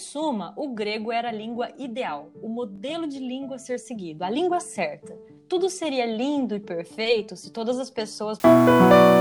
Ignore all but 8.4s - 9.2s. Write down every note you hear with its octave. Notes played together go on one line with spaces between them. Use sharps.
B2 E4
B4
F#3
D5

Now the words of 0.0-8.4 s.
suma, o grego era a língua ideal, o modelo de língua a ser seguido, a língua certa. Tudo seria lindo e perfeito se todas as pessoas